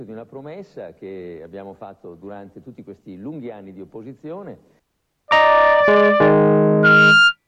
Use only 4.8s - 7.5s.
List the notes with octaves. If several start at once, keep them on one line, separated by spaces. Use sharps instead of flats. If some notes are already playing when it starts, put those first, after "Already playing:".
D5 D#5 A#5 D6
G#3
D#3 G#3
F6